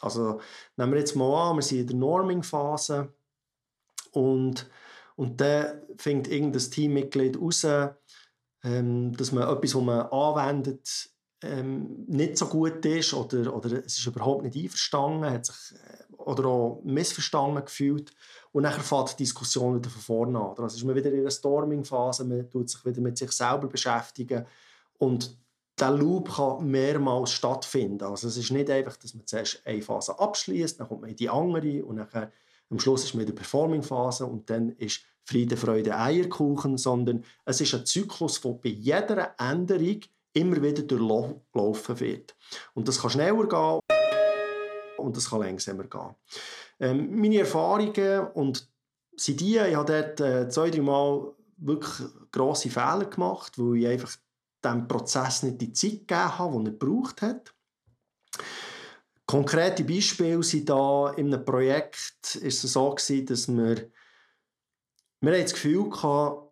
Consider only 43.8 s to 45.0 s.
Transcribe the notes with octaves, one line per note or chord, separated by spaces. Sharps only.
D#5
G#4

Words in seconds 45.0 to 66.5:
und das kann langsamer gehen. Ähm, meine Erfahrungen und sind die, ich habe dort äh, zwei, drei Mal wirklich grosse Fehler gemacht, weil ich einfach dem Prozess nicht die Zeit gegeben habe, die er gebraucht hat. Konkrete Beispiele sind da in einem Projekt ist es so gewesen, dass wir, wir das Gefühl hatten,